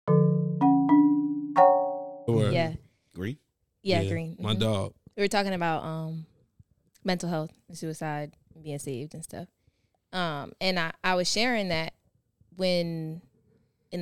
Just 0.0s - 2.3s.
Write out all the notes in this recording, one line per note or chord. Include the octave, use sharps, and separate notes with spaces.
D3 F3 A4
C#4 F#5
D4
C#5 F#5 G5 A#5 C#6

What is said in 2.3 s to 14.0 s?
word. Yeah. Green. Yeah, Green. My Mhm. dog. We were talking about um mental health and suicide and being saved and stuff. Um and I, I was sharing that when in